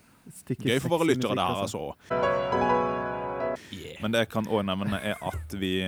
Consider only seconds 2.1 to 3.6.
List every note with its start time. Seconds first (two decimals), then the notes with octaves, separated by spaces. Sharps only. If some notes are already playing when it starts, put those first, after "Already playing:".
Already playing: C#2 B2 F#3 B3 B4 E5 B5 E6
2.23 C#5 C#6
2.52 C#2 B2 F#3 B3 B5
2.61 G#5
2.69 B4 B5
3.40 B3 E5